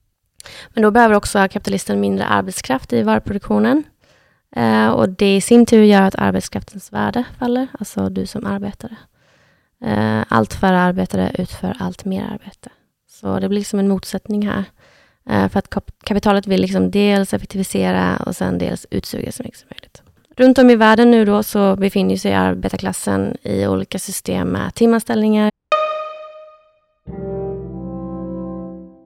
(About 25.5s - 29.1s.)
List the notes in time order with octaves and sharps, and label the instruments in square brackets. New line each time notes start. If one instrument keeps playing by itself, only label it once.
[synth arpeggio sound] D#5
[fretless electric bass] C2 F3 [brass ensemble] A2 D#3 G3
[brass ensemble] F#3 C4 E4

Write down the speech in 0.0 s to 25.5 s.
Men då behöver också kapitalisten mindre arbetskraft i varuproduktionen. Eh, och det i sin tur gör att arbetskraftens värde faller, alltså du som arbetare. Eh, allt färre arbetare utför allt mer arbete. Så det blir liksom en motsättning här. Eh, för att kapitalet vill liksom dels effektivisera och sen dels utsuga så mycket som möjligt. Runt om i världen nu då så befinner sig arbetarklassen i olika system med timanställningar,